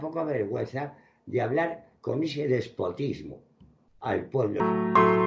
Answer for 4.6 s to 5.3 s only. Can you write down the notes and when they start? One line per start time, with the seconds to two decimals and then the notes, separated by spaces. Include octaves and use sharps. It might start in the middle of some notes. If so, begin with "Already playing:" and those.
Already playing: A2 F#3 A3 A#5
4.95 A2 F#3 A3 C6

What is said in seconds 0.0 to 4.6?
poca vergüenza de hablar con ese despotismo al pueblo